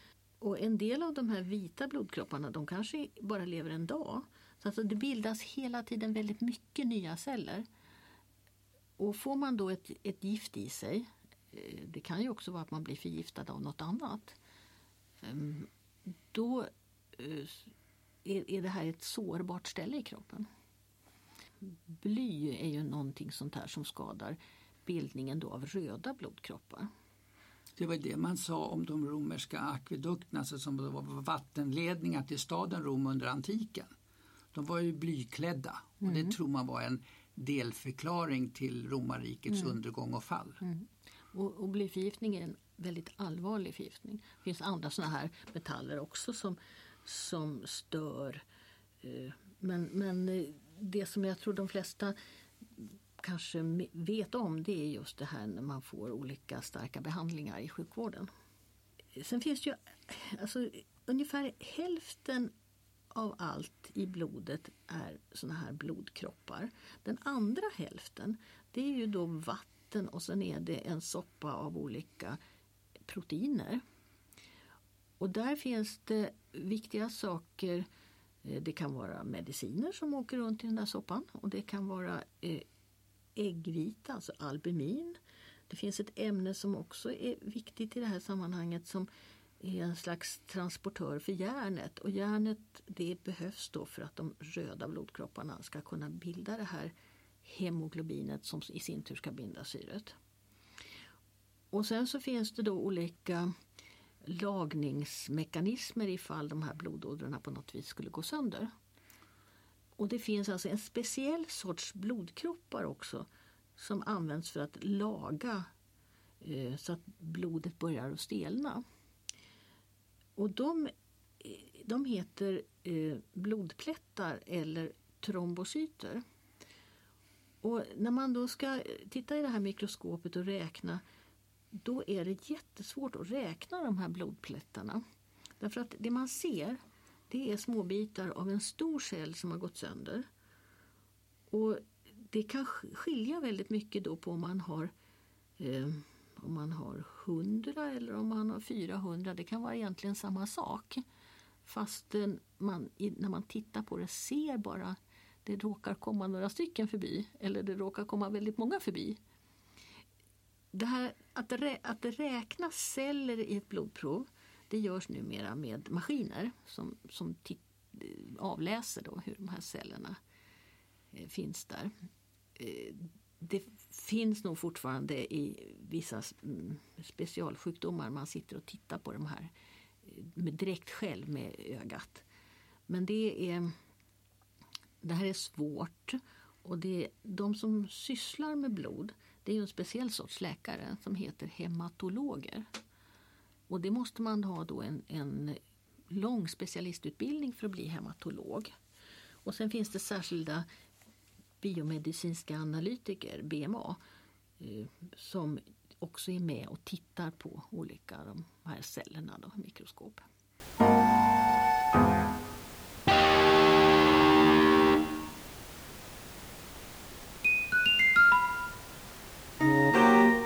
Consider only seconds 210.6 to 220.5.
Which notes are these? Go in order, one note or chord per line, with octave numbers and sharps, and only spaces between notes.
G#1 A#3 D#5 F#5 A5
G#1 E2 D#6
D#4 G4
D#7
F#6
F7
C7
F6
B5
C#3 D#4 A#5
F#3 A#3 F4 G4 C5